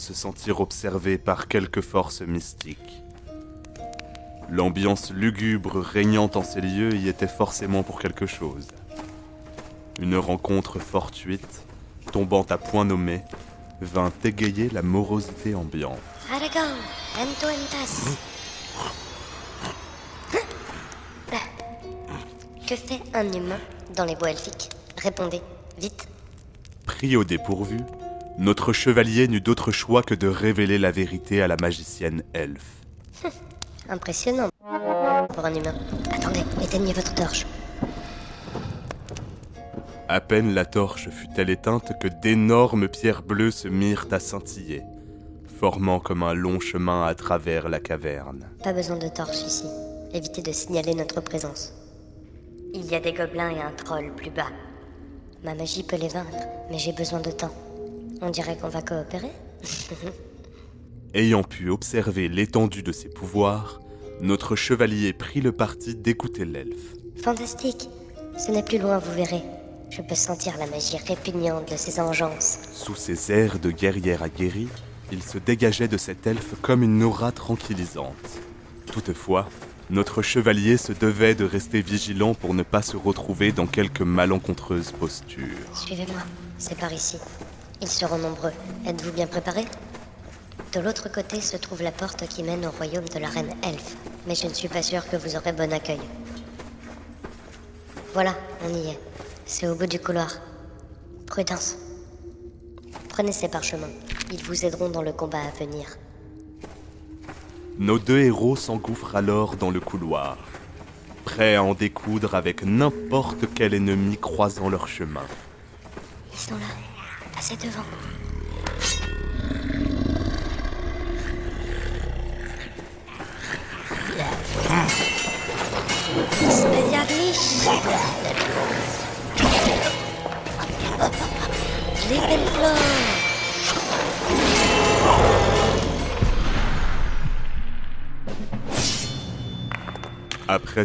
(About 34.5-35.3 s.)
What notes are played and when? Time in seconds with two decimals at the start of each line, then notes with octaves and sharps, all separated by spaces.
34.62 G#3
34.71 D#4
34.81 F3
34.87 D#4
35.01 F#2 C#4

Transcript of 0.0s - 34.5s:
se sentir observé par quelque force mystique. L'ambiance lugubre régnant en ces lieux y était forcément pour quelque chose. Une rencontre fortuite, tombant à point nommé, vint égayer la morosité ambiante. Entuentas. Que fait un humain dans les bois elfiques? Répondez, vite. Pris au dépourvu, notre chevalier n'eut d'autre choix que de révéler la vérité à la magicienne elfe. Impressionnant